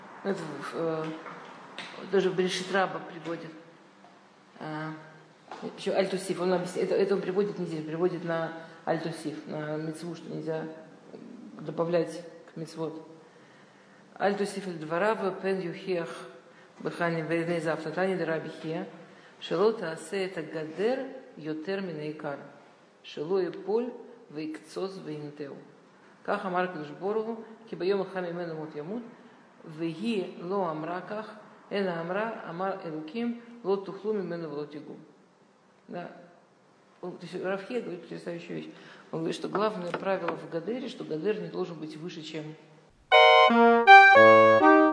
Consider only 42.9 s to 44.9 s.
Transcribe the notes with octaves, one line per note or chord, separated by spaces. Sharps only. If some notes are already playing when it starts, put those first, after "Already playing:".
A#4 C5 D#5 F#5 C6
A#3
G4 G5
A2 C#5
D#4 G4